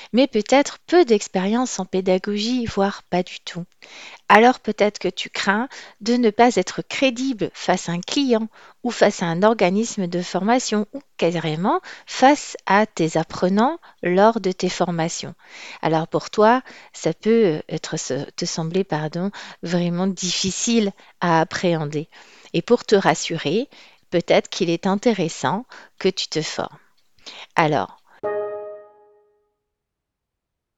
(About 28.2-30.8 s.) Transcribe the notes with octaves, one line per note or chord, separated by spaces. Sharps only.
G#4 D#5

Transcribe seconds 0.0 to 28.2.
mais peut-être peu d'expérience en pédagogie, voire pas du tout. Alors peut-être que tu crains de ne pas être crédible face à un client ou face à un organisme de formation ou carrément face à tes apprenants lors de tes formations. Alors pour toi, ça peut être te sembler vraiment difficile à appréhender. Et pour te rassurer, peut-être qu'il est intéressant que tu te formes. Alors,